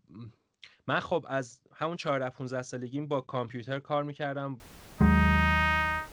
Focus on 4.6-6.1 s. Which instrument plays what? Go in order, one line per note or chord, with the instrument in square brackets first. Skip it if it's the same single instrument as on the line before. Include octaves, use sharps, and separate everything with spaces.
[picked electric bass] D#2 F#3 G#3 [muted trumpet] D#4